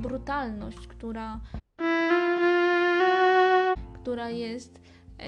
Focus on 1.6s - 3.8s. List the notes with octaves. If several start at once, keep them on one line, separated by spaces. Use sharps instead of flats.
E4
F4
F4
F#4